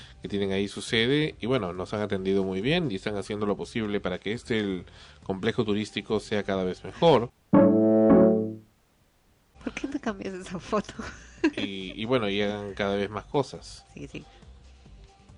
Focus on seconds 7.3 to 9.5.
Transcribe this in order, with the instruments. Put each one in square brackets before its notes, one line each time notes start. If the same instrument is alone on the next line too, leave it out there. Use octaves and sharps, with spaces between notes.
[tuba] A2 [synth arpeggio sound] G3 D4 A4 C#5
[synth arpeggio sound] F#3 A3 C#4 F#4 C#5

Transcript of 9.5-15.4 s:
¿Por qué no cambias esa foto? y, bueno, y hagan cada vez más cosas. Sí, sí.